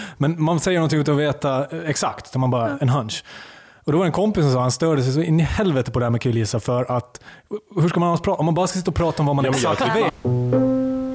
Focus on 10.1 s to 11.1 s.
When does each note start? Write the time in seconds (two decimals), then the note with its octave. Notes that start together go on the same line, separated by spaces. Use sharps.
10.25 B2
10.53 C4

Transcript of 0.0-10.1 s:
men man säger någonting utan att veta exakt, man bara, en hunch. Och då var det en kompis som sa, han störde sig så in i helvete på det här med killgissa för att, hur ska man annars prata, om man bara ska sitta och prata om vad man Ja, jag, exakt tycker, vet.